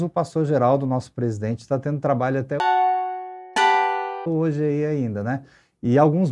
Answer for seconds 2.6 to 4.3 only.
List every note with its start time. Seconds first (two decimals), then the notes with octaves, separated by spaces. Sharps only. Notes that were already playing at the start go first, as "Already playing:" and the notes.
Already playing: F#4 C#5 F#5 A5
3.56 G4 B4 F#5 A5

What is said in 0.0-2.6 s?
o pastor Geraldo, nosso presidente, está tendo trabalho até